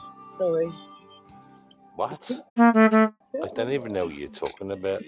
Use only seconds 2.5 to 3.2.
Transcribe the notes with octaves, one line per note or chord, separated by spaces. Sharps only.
A#3
A3
A3